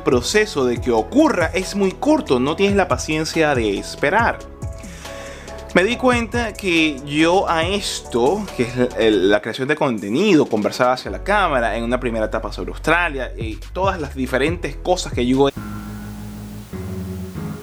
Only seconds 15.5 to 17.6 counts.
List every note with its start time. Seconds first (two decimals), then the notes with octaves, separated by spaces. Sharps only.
15.56 A1 G#2
16.73 F2 G#2 F#3
17.35 F2 D#3 F3 G#3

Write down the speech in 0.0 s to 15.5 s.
proceso de que ocurra es muy corto, no tienes la paciencia de esperar. Me di cuenta que yo a esto, que es la creación de contenido, conversar hacia la cámara, en una primera etapa sobre Australia, y todas las diferentes cosas que yo